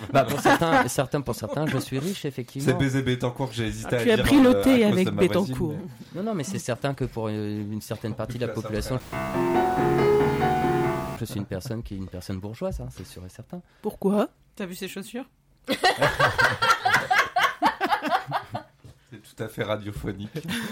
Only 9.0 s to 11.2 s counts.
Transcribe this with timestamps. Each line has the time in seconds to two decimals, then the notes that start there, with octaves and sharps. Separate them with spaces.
9.12 C2
9.34 C3 F3
9.55 F1 F#4
9.76 D#2 C#3 F3
9.98 F1 G#4
10.20 D#2 C#3
10.40 D#2 F#4
10.62 C#3 F3
10.83 C2